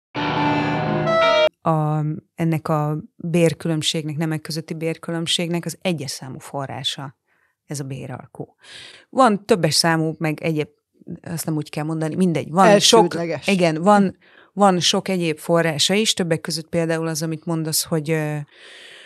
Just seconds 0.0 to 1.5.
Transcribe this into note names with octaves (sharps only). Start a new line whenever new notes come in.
D#2 B2 D4
G#3 D4
C5 F#5 G#6
G#3 F4
E5
C#4 A#4 D#5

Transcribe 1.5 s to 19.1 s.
a, ennek a bérkülönbségnek, nemek közötti bérkülönbségnek az egyes számú forrása ez a béralkó. Van többes számú, meg egyéb azt nem úgy kell mondani, mindegy. Van sok, igen, van, van sok egyéb forrása is, többek között például az, amit mondasz, hogy